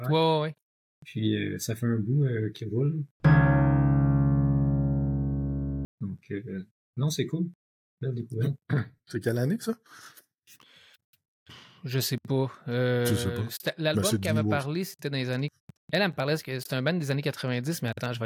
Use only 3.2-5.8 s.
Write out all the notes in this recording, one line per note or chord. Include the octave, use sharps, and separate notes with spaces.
C#2 D#3 G#6